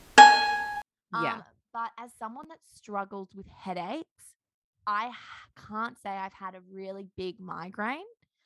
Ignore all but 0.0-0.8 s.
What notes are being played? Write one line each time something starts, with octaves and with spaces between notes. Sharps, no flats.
G#5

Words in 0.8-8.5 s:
yeah Um, but as someone that struggles with headaches, I can't say I've had a really big migraine